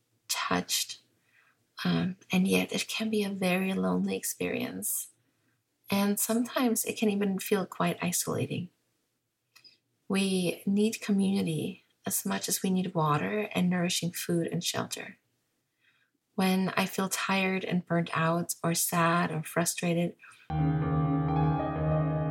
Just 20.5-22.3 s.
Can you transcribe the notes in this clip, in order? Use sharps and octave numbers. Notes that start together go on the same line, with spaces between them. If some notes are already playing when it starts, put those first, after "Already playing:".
Already playing: D#2 G5
C#3
D#2
C#3
D#2 G5
G#5
G5
D#2
D#5
D#2
D#5
C#3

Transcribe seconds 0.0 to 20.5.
touched, um, and yet it can be a very lonely experience. And sometimes it can even feel quite isolating. We need community as much as we need water and nourishing food and shelter. When I feel tired and burnt out, or sad or frustrated,